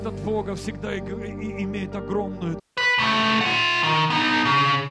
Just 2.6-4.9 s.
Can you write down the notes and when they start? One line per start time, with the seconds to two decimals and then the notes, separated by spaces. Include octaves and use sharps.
2.77 B4
2.98 C#2 A3
3.41 F4 F#5
3.83 D#3
4.10 B3 D#4
4.45 C#3